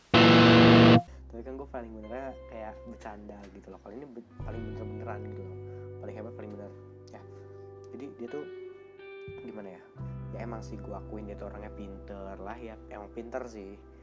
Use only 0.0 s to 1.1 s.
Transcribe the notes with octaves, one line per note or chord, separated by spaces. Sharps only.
A#2 E3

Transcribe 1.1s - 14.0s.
Tapi kan gue paling benernya kayak bercanda gitu loh. Kalau ini paling bener beneran gitu loh. Paling hebat paling benar. Ya jadi dia tuh gimana ya ya emang sih gue akuin dia tuh orangnya pinter lah ya. Emang pinter sih.